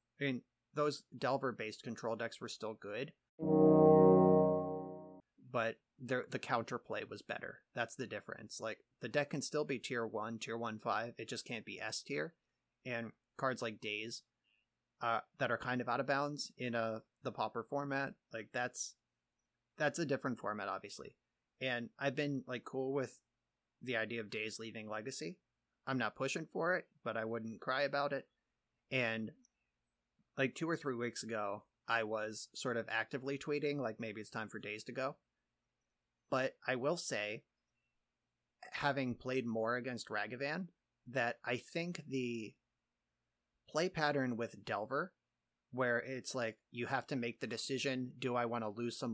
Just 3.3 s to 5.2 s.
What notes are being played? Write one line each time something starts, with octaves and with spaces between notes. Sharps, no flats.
F#2 D#3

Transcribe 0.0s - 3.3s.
I mean, those Delver based control decks were still good,